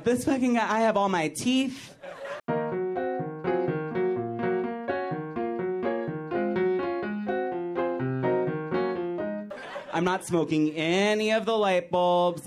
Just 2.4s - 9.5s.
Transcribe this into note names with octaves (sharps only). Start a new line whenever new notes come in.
D#3 A#3 D#4 A#4
F#3
C4 F#4
D#3
F#3 C4 F4 G#4
D#3
F#3 A#3
A#2
F#3 A#3
A#3
C#4 F#4 C#5
D#3
A#3 F4
F#3
A#3 F4 G#4 C#5
D#3
G#3 C4 F4
F#3
C#4 F4
G#3
C4 F#4
F3
C4 F4 G#4 C5
C3
F#3 C4 D#4 A#4
D#3
F#3 A#3 C#4
F3
G#3 D#4